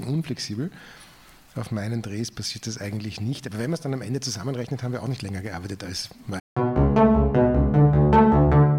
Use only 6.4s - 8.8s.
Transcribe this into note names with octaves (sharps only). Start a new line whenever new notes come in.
B2
C#2
A3
C#2
B2
C#2
D3
D2
A3
D2
D3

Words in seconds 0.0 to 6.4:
unflexibel. Auf meinen Drehs passiert das eigentlich nicht. Aber wenn man es dann am Ende zusammenrechnet, haben wir auch nicht länger gearbeitet, als man